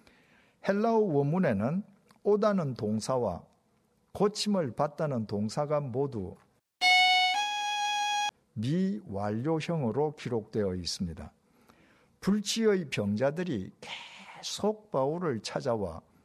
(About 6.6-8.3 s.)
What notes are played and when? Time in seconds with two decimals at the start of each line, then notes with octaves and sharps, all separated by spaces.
6.81 F#5
7.35 G#5